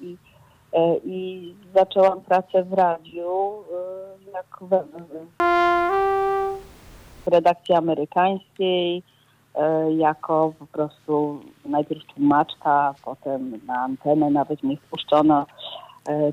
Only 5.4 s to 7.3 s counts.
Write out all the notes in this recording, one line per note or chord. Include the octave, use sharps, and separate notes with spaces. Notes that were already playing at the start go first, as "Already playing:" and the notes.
Already playing: F4
G4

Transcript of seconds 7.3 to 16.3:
redakcji amerykańskiej, e, jako po prostu najpierw tłumaczka, potem na antenę nawet mnie wpuszczono, e,